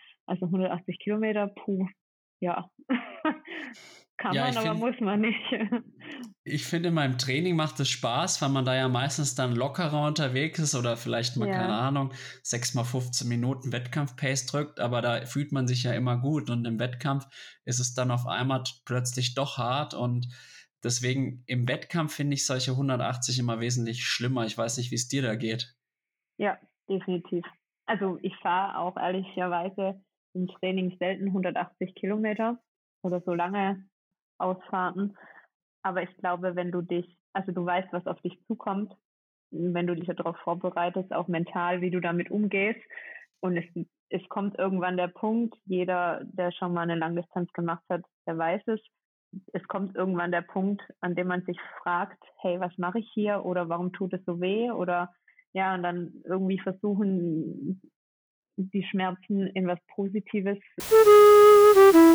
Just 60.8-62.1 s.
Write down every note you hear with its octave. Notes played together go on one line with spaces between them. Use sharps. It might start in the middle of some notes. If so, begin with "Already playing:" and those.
A4
G#4
G4
E4